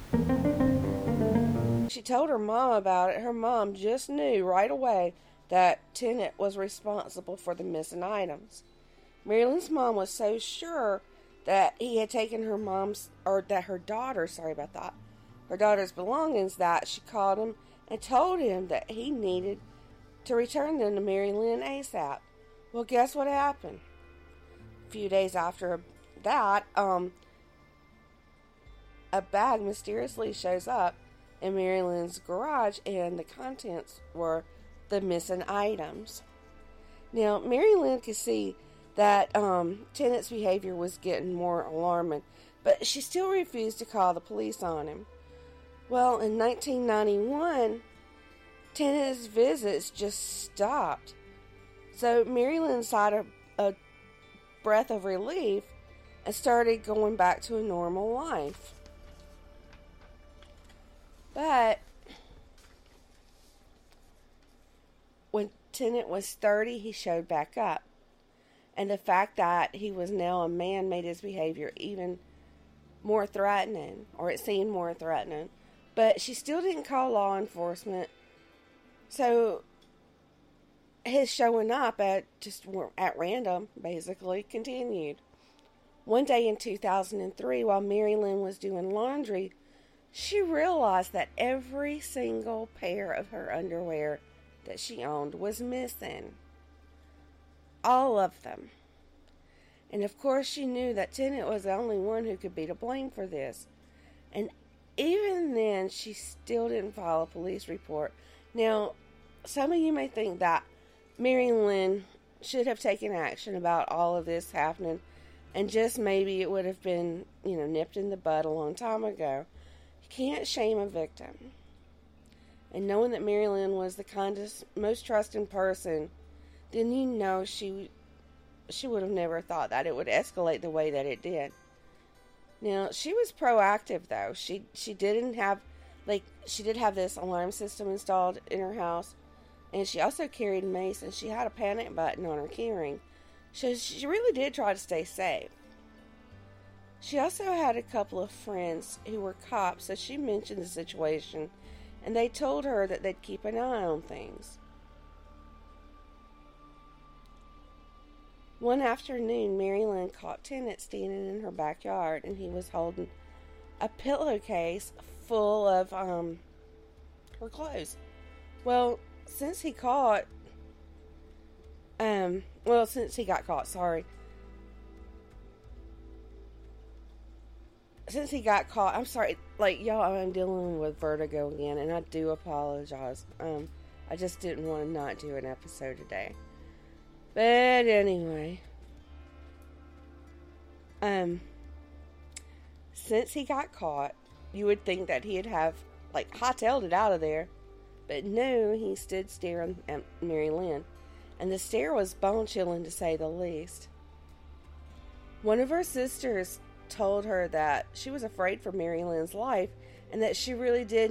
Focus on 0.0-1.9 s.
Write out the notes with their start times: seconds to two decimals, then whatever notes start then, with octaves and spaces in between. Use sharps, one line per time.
0.13 E2 A#3
0.29 C4
0.36 F1
0.45 D4
0.60 G1 C4
0.84 G2
1.07 G1 A#3
1.21 A3
1.32 G1 A#3
1.55 A#2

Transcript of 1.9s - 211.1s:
she told her mom about it, her mom just knew right away that Tennant was responsible for the missing items. Mary Lynn's mom was so sure that he had taken her mom's, or that her daughter, sorry about that, her daughter's belongings, that she called him and told him that he needed to return them to Mary Lynn ASAP. Well, guess what happened? A few days after that, um, a bag mysteriously shows up in Mary Lynn's garage, and the contents were the missing items. Now, Mary Lynn could see that um, Tennant's behavior was getting more alarming, but she still refused to call the police on him. Well, in 1991, Tennant's visits just stopped. So Mary Lynn sighed a, a breath of relief and started going back to a normal life. But when Tennant was 30, he showed back up. And the fact that he was now a man made his behavior even more threatening, or it seemed more threatening. But she still didn't call law enforcement. So his showing up at just at random basically continued. One day in 2003, while Mary Lynn was doing laundry, she realized that every single pair of her underwear that she owned was missing. All of them. And of course, she knew that Tennant was the only one who could be to blame for this. And even then, she still didn't file a police report. Now, some of you may think that Mary Lynn should have taken action about all of this happening, and just maybe it would have been, you know, nipped in the bud a long time ago. You can't shame a victim. And knowing that Mary Lynn was the kindest, most trusting person, then you know she she would have never thought that it would escalate the way that it did. Now she was proactive though. She she didn't have like she did have this alarm system installed in her house, and she also carried mace and she had a panic button on her keyring. So she really did try to stay safe. She also had a couple of friends who were cops, so she mentioned the situation, and they told her that they'd keep an eye on things. One afternoon, Mary Lynn caught Tennant standing in her backyard, and he was holding a pillowcase full of um, her clothes. Well, since he caught, um, well, since he got caught, sorry, since he got caught, I'm sorry, like y'all, I'm dealing with vertigo again, and I do apologize. Um, I just didn't want to not do an episode today. But anyway, um, since he got caught, you would think that he'd have like hightailed it out of there, but no, he stood staring at Mary Lynn, and the stare was bone chilling to say the least. One of her sisters told her that she was afraid for Mary Lynn's life and that she really did